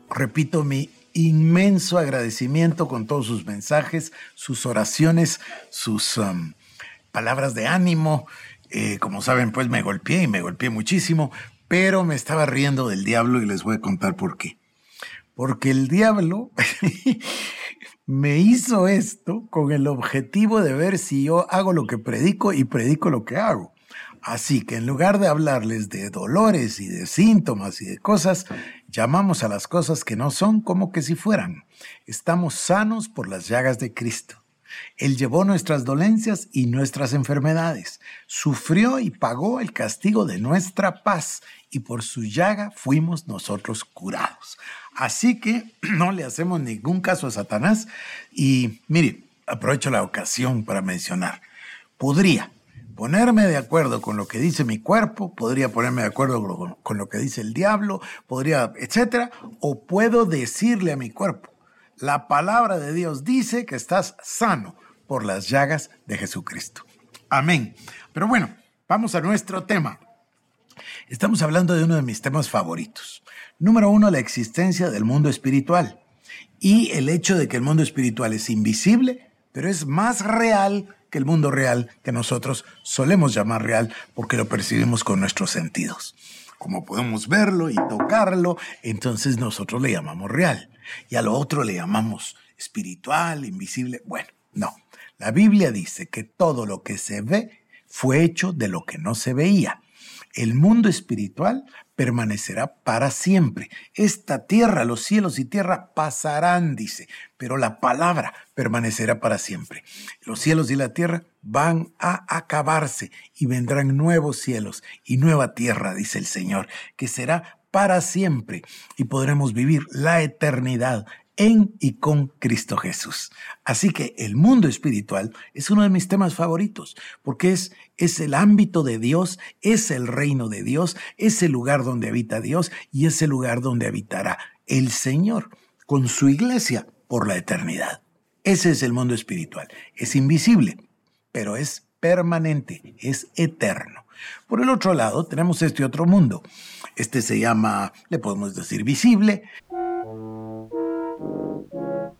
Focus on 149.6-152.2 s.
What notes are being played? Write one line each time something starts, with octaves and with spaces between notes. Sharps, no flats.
F4 F#5
A2
E4 A#4
G1 C#2 D#3
C#2 E3 C#4 F4 C#5